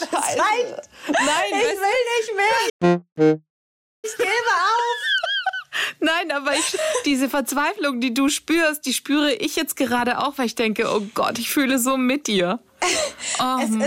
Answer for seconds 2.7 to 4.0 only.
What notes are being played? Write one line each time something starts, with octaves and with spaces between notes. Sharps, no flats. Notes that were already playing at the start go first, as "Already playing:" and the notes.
F3
D#3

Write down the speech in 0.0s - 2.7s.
Nein, Nein, ich will nicht mehr.